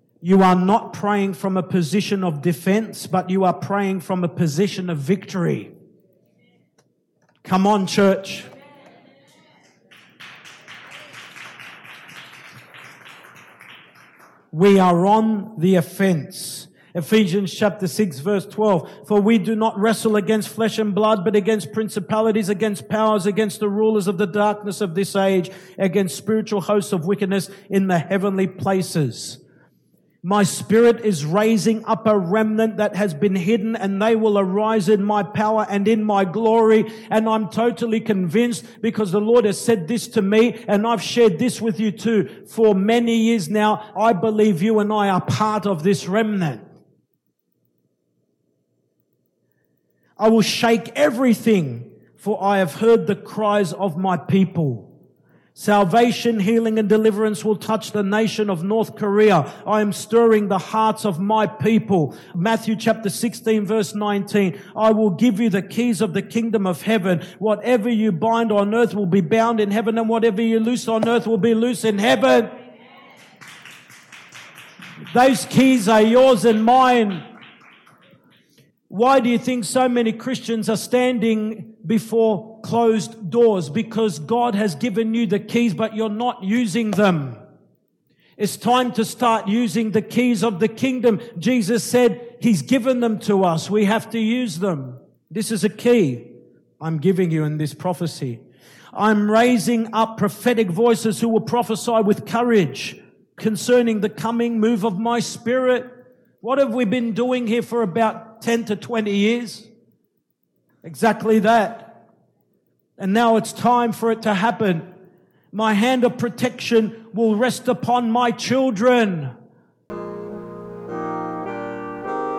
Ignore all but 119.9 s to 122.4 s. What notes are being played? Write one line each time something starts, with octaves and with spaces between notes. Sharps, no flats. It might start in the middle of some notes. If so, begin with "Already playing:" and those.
Already playing: A#2 F3 G#3
A#2 F3 G#3
A#2 F3 A#3 D#4 G4
A#2 G3 D4 G4
D#3 G#3 C4 G4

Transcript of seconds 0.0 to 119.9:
you are not praying from a position of defense, but you are praying from a position of victory. Come on, church. We are on the offense. Ephesians chapter 6 verse 12. For we do not wrestle against flesh and blood, but against principalities, against powers, against the rulers of the darkness of this age, against spiritual hosts of wickedness in the heavenly places. My spirit is raising up a remnant that has been hidden and they will arise in my power and in my glory. And I'm totally convinced because the Lord has said this to me and I've shared this with you too. For many years now, I believe you and I are part of this remnant. I will shake everything, for I have heard the cries of my people. Salvation, healing and deliverance will touch the nation of North Korea. I am stirring the hearts of my people. Matthew chapter 16 verse 19. I will give you the keys of the kingdom of heaven. Whatever you bind on earth will be bound in heaven and whatever you loose on earth will be loose in heaven. Those keys are yours and mine. Why do you think so many Christians are standing before closed doors? Because God has given you the keys, but you're not using them. It's time to start using the keys of the kingdom. Jesus said He's given them to us. We have to use them. This is a key I'm giving you in this prophecy. I'm raising up prophetic voices who will prophesy with courage concerning the coming move of my spirit. What have we been doing here for about 10 to 20 years. Exactly that. And now it's time for it to happen. My hand of protection will rest upon my children.